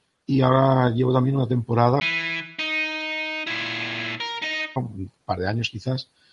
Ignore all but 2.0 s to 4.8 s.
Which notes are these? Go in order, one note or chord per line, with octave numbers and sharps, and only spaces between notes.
E3
D#4
A#2 E4
A#4
D#4 D#5